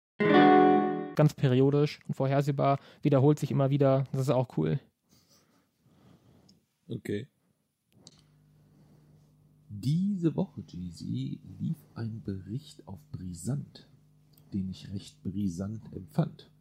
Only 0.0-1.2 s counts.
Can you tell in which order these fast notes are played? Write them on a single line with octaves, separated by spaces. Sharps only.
G#3 E3 D4 F#4